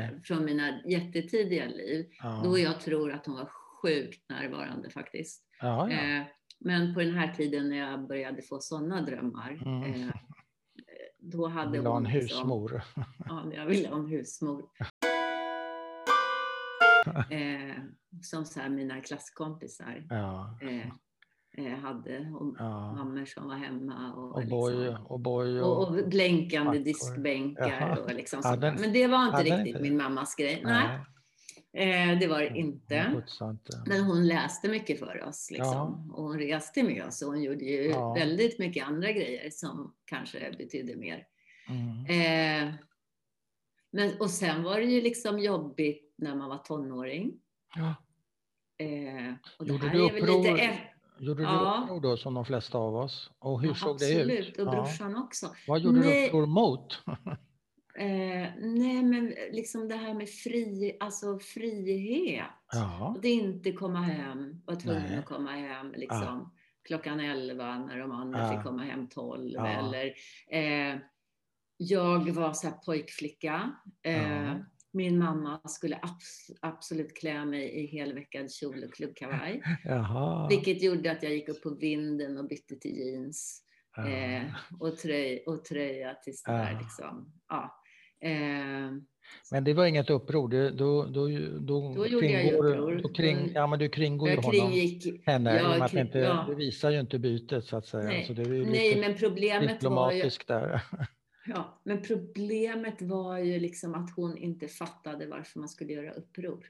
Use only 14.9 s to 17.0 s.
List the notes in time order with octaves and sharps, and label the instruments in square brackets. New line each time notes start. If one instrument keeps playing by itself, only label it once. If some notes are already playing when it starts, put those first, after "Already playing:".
[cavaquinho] E4 B4 F#5
B4 C5 D6
[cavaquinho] A4 A#4 [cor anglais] F5